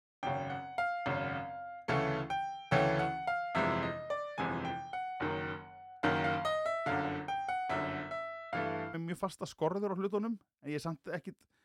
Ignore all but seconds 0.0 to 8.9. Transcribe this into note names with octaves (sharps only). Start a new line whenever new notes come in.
G#1 F#2 C#3 G5
F#5
F5
G#1 F#2 C#3
D2 C#3 E3 A3 C#4
G5
D2 C#3 E3 A3 C#4 G5
F#5
F5
G1 F2 C3 E3 G#3 E5
D#5
D5
G1 F2 C3 E3 G#3 G#5
G5
F#5
F#1 F#2 D#3
F#1 F#2 D#3 F5
F5
D#5
E5
G1 F#2 D3 F5
G5
F#5
G1 F#2 D3 E5
E5
G2 E3 A3 F5